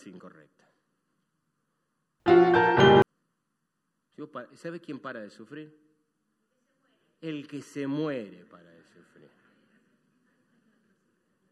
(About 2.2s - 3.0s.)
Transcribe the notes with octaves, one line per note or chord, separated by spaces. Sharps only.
F3 F4 F#4
A#4 A5 G6
F#1 A#2 G3 G#3 G7